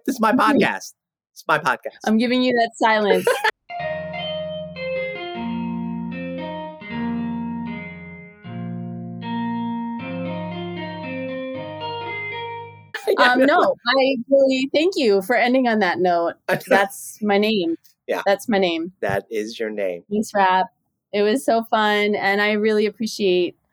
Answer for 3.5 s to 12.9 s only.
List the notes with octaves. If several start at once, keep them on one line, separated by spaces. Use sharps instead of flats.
F5
F2 D#3 D#5
F5
D#5
C5
G#4
F4
F2 F3 A#3
C4
D#4
G#3
F2 D#3 A#3
G#3
A#2 F3
A#3
G#2 F3 C4
D#4
F4
D#4
C4
C4
G#2 D#3 D#4
A#4
F4
G#4
A#4